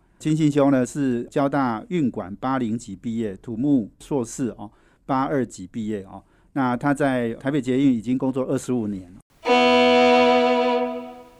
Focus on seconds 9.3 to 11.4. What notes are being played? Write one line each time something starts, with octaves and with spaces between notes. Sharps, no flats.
B3 E4